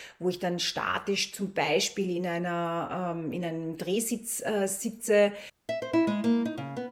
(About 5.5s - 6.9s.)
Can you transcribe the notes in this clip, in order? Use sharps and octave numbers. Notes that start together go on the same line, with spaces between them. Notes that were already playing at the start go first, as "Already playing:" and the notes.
E5
C5
E4
G#3
A#3
D#4
C#3
B3